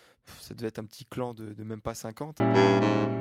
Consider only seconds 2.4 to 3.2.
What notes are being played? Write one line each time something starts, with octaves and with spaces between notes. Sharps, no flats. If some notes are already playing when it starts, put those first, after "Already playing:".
Already playing: A#2 G3 C#4 E4
G2
G#2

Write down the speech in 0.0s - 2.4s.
ça devait être un petit clan de, même pas 50.